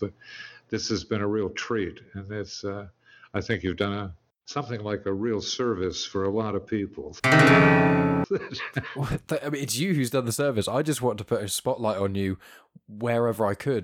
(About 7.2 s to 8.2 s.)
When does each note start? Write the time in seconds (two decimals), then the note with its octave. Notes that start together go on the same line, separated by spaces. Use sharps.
7.24 C3
7.32 D#3
7.39 C#3
7.47 F2